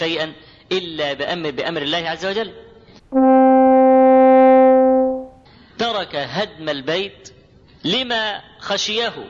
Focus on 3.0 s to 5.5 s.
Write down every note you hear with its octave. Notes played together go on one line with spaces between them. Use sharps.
C4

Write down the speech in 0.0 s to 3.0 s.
شيئا إلا بأمر بأمر الله عز وجل.